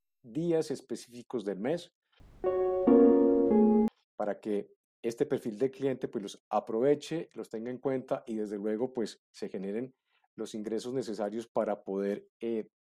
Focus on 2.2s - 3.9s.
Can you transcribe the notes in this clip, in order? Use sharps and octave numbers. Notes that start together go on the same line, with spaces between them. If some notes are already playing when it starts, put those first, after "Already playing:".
F#4 C#5
A#3 B3 C#4 F4 A#4 C#5
A3 G#4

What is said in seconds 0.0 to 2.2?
días específicos del mes